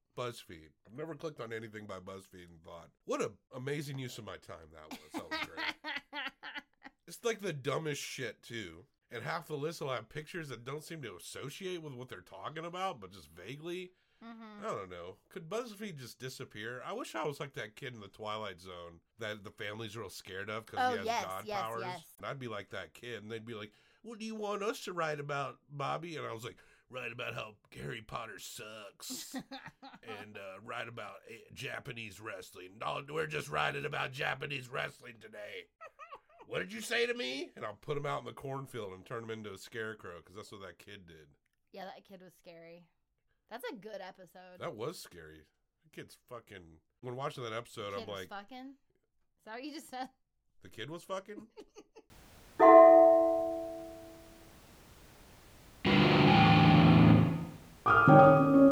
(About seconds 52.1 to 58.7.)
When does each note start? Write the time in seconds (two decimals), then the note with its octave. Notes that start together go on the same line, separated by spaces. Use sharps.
52.60 E4 A4 E5 F#5 C6
55.86 D3 G3 F4 F#4 B4
56.27 E2 A2 D3 E3 G5 G#5
57.86 D6 D#6 F6
58.07 D#3 C#5 G5
58.19 D#6
58.39 C#4
58.54 C#4